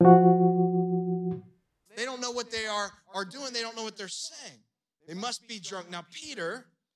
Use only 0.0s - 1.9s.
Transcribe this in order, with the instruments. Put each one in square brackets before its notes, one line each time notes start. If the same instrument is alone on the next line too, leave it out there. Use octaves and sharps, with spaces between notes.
[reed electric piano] F3 F#4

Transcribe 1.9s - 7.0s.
They don't know what they are, are doing. They don't know what they're saying. They must be drunk. Now, Peter